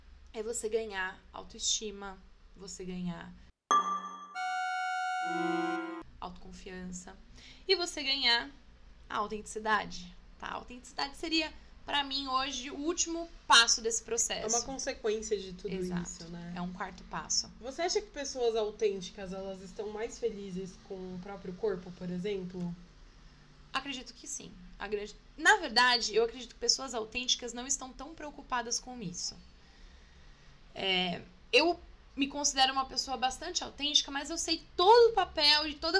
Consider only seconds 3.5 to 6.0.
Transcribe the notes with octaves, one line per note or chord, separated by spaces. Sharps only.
D6
F#5 F6
F3 E4